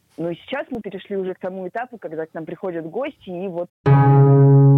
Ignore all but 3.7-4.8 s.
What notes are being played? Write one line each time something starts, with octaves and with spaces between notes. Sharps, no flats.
C#3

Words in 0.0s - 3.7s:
Но сейчас мы перешли уже к тому этапу, когда к нам приходят гости, и вот